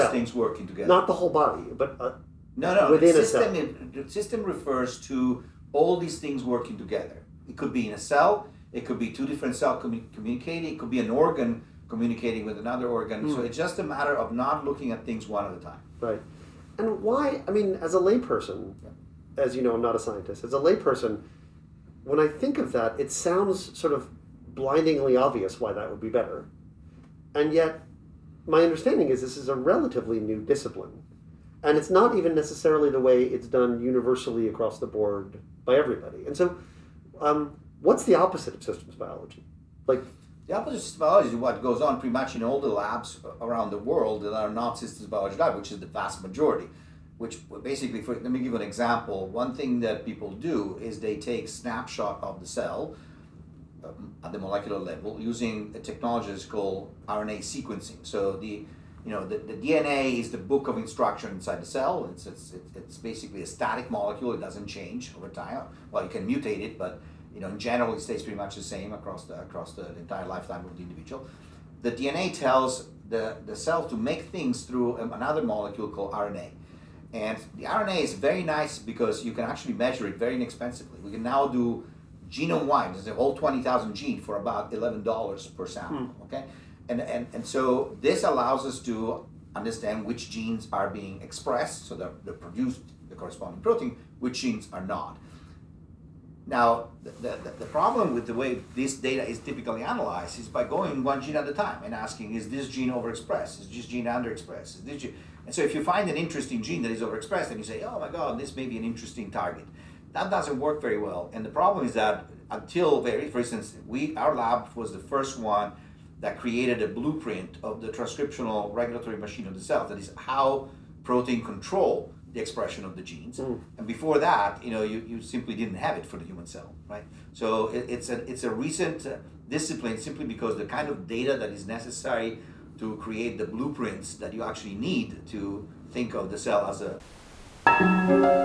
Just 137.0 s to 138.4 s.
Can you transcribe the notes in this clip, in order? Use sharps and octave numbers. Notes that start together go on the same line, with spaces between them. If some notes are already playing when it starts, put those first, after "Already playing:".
A#5 E6 G#6 E7
F#3
C#4 G4 C#5
F5